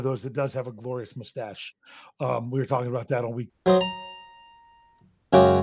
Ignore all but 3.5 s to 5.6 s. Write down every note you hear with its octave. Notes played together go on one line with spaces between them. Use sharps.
F#3 C5 D#5
A#5
F#2 C#3 G#3 F#4 G5 D6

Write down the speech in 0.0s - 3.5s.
those that does have a glorious mustache. Um, we were talking about that on week